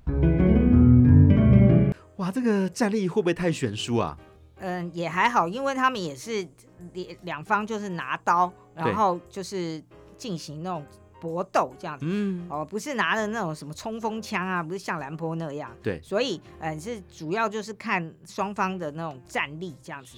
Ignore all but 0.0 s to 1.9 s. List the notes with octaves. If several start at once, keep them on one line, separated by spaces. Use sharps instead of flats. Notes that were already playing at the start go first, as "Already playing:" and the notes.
C#2 C#3
E3
C#2 C#3 F#3
A3
B3
E2 B2
F#2 D3
G3
C#2 B2 A3
G3
C#3 E3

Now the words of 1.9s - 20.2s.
哇，这个战力会不会太悬殊啊？嗯，也还好，因为他们也是两两方就是拿刀，然后就是进行那种。搏斗这样子，嗯，哦，不是拿的那种什么冲锋枪啊，不是像兰坡那样，对，所以，嗯，是主要就是看双方的那种战力这样子。